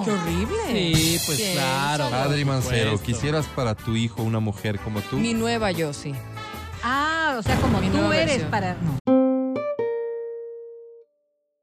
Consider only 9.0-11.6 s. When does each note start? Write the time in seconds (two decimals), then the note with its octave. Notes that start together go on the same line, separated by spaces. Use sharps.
9.07 C4
9.56 D5
9.79 A#4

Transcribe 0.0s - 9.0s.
Qué horrible. Sí, pues claro. Adri Mancero. ¿quisieras para tu hijo una mujer como tú? Mi nueva yo, sí. Ah, o sea, como Mi tú nueva eres versión. para. no.